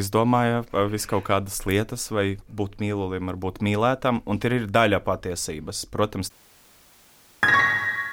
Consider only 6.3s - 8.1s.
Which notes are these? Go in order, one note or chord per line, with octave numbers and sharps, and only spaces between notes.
G#6
A#6
C#6
B6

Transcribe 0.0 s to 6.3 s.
izdomāja visu kaut kādas lietas, vai būt mīlulim, vai būt mīlētam, un tur ir daļa patiesības. Protams,